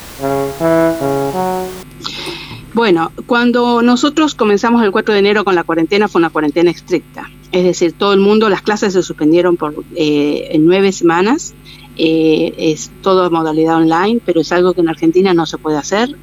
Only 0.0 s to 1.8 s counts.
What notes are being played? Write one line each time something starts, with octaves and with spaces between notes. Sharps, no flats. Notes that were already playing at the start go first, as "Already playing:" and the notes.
C#3
E3
C#3
F#3